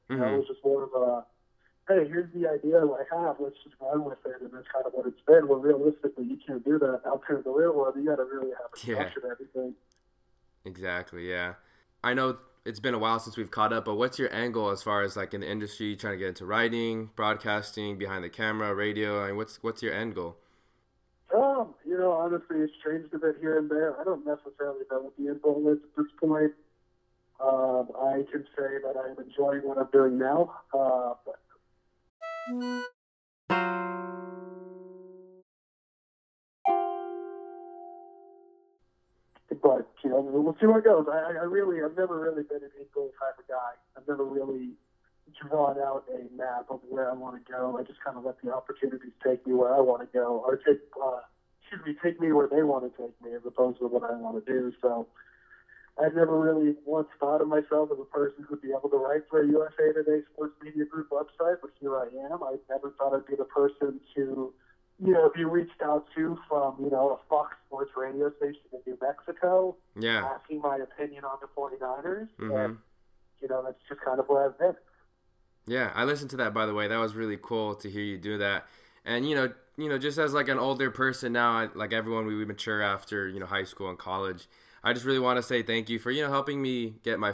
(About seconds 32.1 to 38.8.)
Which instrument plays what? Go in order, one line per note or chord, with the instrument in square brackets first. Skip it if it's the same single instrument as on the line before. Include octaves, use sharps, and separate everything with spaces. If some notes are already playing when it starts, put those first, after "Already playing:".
[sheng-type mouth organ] E5
[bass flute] B3
[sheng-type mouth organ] B4 F#6
[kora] F#3 F4 F#4 C5
[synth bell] F4 G4 F5 G5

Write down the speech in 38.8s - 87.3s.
but you know, we'll see where it goes. I, I really, I've never really been an end goal type of guy. I've never really drawn out a map of where I want to go. I just kind of let the opportunities take me where I want to go, or take, uh, excuse me, take me where they want to take me, as opposed to what I want to do. So. I've never really once thought of myself as a person who'd be able to write for a USA Today Sports Media Group website, but here I am. I never thought I'd be the person to, you know, be reached out to from, you know, a Fox Sports radio station in New Mexico, Yeah. asking my opinion on the 49ers. hmm And, you know, that's just kind of where I've been. Yeah, I listened to that by the way. That was really cool to hear you do that. And you know, you know, just as like an older person now, I, like everyone, we, we mature after you know high school and college. I just really want to say thank you for you know helping me get my